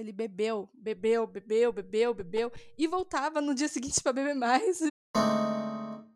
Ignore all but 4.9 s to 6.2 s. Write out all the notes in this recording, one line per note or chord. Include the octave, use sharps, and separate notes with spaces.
D3 G#3 A3 C4 D4 D#4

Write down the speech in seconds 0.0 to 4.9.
Ele bebeu, bebeu, bebeu, bebeu, bebeu e voltava no dia seguinte para beber mais e